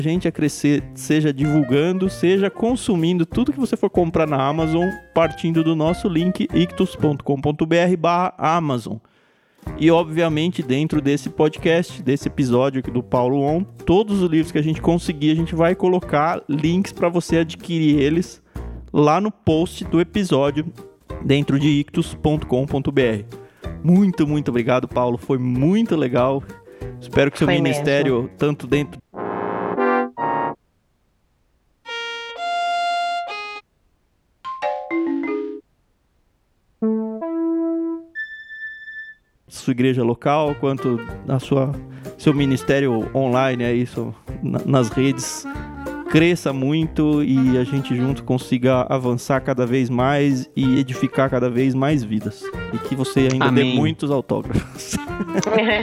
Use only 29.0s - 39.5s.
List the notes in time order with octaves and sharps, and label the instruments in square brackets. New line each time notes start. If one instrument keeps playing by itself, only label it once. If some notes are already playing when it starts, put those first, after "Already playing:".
[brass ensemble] A#1 F2 G#2 F#3
B3 D4 F4 G4
D2 A#2 D#3 C#4 A#5
[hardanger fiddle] A#4
F5
G#4
[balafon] C6
C5 D5 F#5 G#5
E4
C#4
D#4 G#4
[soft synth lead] A3
E4
A6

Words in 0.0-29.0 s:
gente a crescer, seja divulgando, seja consumindo tudo que você for comprar na Amazon, partindo do nosso link ictus.com.br/amazon. E obviamente, dentro desse podcast, desse episódio aqui do Paulo On, todos os livros que a gente conseguir, a gente vai colocar links para você adquirir eles lá no post do episódio dentro de ictus.com.br. Muito, muito obrigado, Paulo. Foi muito legal. Espero que seu Foi ministério, mesmo. tanto dentro